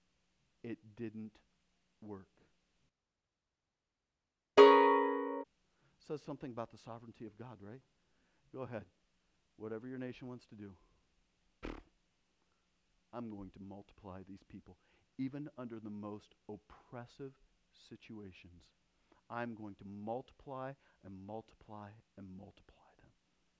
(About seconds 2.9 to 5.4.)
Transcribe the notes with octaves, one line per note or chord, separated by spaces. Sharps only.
C#4 G#4 A#4 B4 C#5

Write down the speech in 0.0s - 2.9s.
it didn't work.